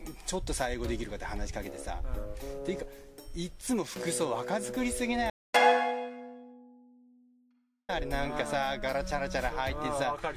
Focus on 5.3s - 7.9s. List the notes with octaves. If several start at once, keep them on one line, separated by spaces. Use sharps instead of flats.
B3 F5 G#5 C#6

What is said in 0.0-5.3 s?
ちょっとさ英語できるかって話しかけてさ。っていうかいっつも服装若作りすぎない？